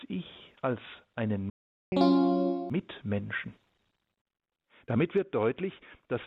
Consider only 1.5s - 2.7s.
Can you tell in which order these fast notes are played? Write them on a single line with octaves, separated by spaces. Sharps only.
F#3 C#4 F4